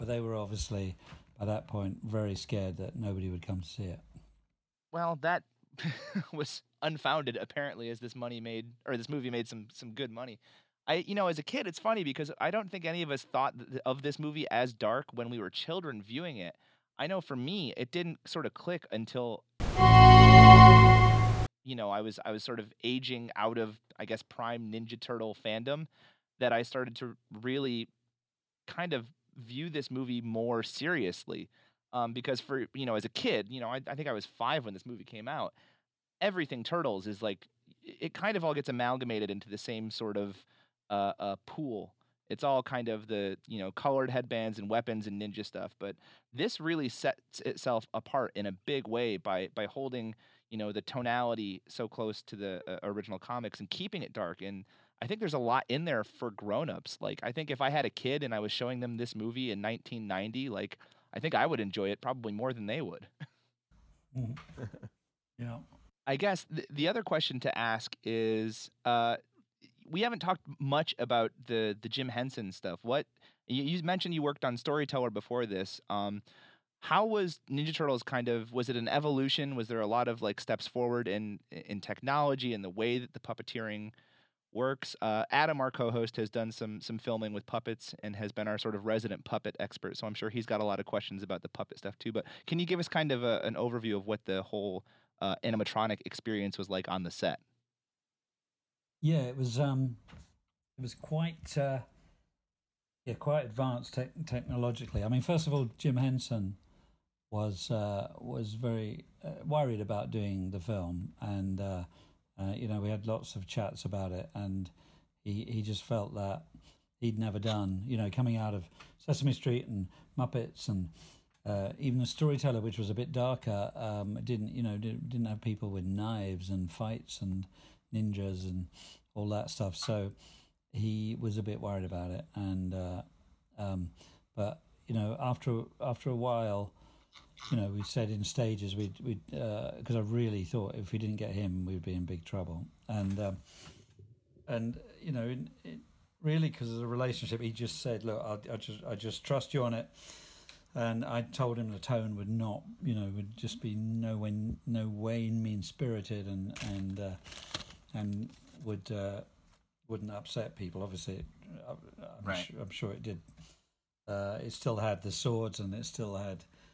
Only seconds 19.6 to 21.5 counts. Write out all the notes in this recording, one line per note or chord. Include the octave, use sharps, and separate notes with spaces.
A1 F#4 C6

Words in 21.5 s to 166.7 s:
you know I was I was sort of aging out of I guess prime Ninja Turtle fandom that I started to really kind of view this movie more seriously. Um, because for you know, as a kid, you know, I, I think I was five when this movie came out. Everything Turtles is like it kind of all gets amalgamated into the same sort of uh, uh, pool. It's all kind of the you know colored headbands and weapons and ninja stuff, but this really sets itself apart in a big way by by holding you know the tonality so close to the uh, original comics and keeping it dark. And I think there's a lot in there for grown-ups. Like I think if I had a kid and I was showing them this movie in 1990, like I think I would enjoy it probably more than they would. Mm-hmm. yeah. I guess the, the other question to ask is uh, we haven't talked much about the the Jim Henson stuff. What you, you mentioned you worked on Storyteller before this. Um, how was Ninja Turtles kind of was it an evolution? Was there a lot of like steps forward in in technology and the way that the puppeteering works? Uh, Adam, our co-host, has done some some filming with puppets and has been our sort of resident puppet expert. So I'm sure he's got a lot of questions about the puppet stuff too. But can you give us kind of a, an overview of what the whole uh, animatronic experience was like on the set? Yeah, it was. Um, it was quite. Uh, yeah, quite advanced te- technologically. I mean, first of all, Jim Henson was uh, was very uh, worried about doing the film, and uh, you know we had lots of chats about it, and he he just felt that he'd never done. You know, coming out of Sesame Street and Muppets and uh, even the storyteller, which was a bit darker, um, didn't you know didn't have people with knives and fights and ninjas and all that stuff. So he was a bit worried about it, and uh, um, but you know after after a while, you know we said in stages we we because uh, I really thought if we didn't get him we'd be in big trouble, and um, and you know in, in, really because of the relationship he just said look I, I just I just trust you on it and I told him the tone would not, you know, would just be no way, no way mean spirited and and uh, and would uh, wouldn't upset people. Obviously, I'm, right. sure, I'm sure it did. Uh, it still had the swords, and it still had,